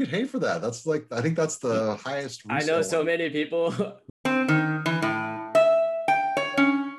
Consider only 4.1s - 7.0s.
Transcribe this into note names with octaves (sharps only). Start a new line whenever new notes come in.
C4
D#3
E3
A2
E5
G5
C#5
C#4